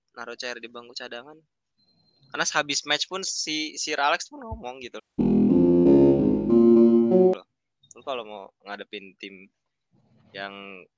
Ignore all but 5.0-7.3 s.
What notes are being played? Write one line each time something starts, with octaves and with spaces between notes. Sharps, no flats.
E1
F2
C#2
G#1
A#2
A#2
F#3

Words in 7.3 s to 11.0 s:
loh. Lu kalau mau ngadepin tim yang